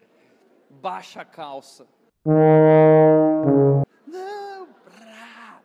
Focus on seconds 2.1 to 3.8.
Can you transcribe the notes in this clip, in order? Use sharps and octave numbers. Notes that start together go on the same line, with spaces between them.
D#3
C#3